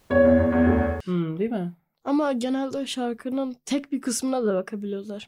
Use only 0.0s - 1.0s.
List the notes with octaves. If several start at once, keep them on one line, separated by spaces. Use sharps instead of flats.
E2 C#5
E2
E2
E2
D2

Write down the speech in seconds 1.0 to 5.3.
Hmm, değil mi? Ama genelde şarkının tek bir kısmına da bakabiliyorlar.